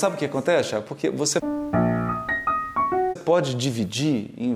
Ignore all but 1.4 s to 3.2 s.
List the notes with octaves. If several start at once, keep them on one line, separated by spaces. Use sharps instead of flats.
D4
A#1
D#6
A#6
D#6
C#6
F#4